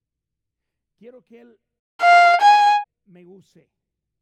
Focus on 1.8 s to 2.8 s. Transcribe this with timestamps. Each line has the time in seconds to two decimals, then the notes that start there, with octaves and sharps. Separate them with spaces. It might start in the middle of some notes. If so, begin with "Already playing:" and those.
2.02 F5
2.41 G#5